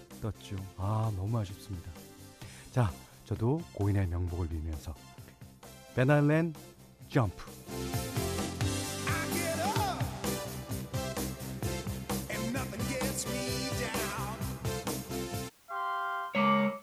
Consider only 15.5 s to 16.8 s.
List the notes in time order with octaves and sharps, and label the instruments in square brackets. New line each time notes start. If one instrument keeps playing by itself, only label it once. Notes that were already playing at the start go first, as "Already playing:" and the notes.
[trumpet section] G4 F5 C6
[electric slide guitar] G#3 C#5 [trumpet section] A#3 D6